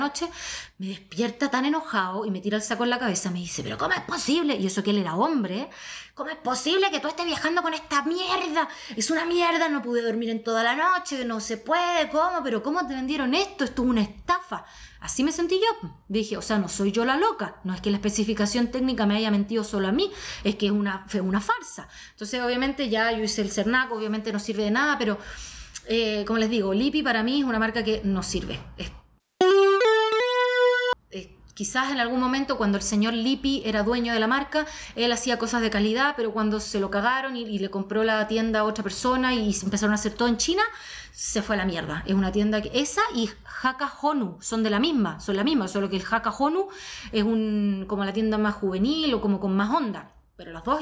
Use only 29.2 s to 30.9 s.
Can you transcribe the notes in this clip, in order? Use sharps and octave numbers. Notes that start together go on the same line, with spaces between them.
F#4
G4
B4
A4
A4
B4